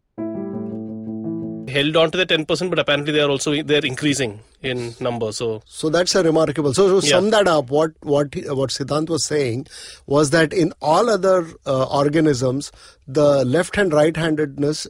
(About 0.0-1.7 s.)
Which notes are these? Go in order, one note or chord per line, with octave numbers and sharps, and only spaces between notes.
A2 E4
G3
A2
A2
A2
A2
E3
A2